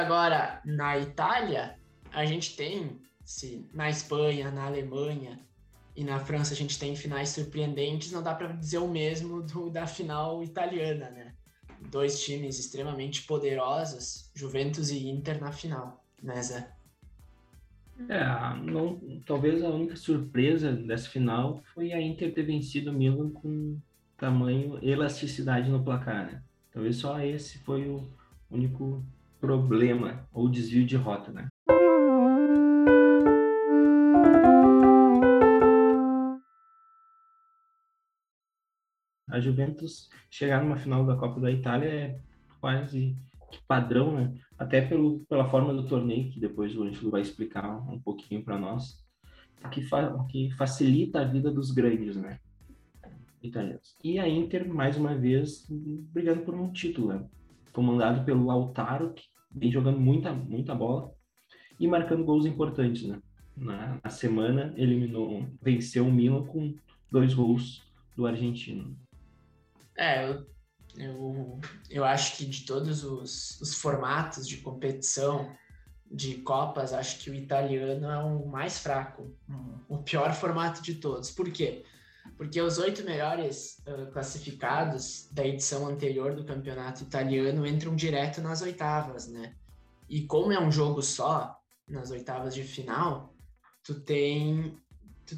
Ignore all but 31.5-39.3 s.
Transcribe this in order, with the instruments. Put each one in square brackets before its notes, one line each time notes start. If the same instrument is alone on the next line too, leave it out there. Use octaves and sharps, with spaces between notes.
[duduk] E4 [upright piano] C5
[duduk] F4
E4
D4
C4
B3
C4
D4
D4
[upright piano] B4
A4
[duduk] D4
[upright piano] F4
E4
E4
[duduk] C4 [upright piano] F4
[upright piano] G4
G4
[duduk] B3
[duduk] C4 [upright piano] B4
[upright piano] A4
[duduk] C4 [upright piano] A4